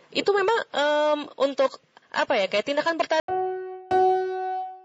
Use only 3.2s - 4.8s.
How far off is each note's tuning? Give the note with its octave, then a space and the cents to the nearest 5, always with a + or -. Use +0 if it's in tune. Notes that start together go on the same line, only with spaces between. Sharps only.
F#4 +10
F#4 +15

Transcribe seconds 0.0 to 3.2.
Itu memang um, untuk apa ya kayak tindakan